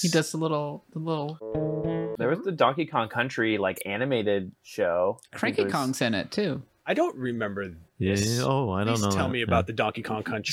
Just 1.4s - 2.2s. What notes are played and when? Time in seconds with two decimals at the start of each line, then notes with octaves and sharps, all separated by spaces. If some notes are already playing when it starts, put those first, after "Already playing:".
Already playing: A2
1.55 D#3
1.84 E3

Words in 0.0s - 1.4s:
he does the little, the little.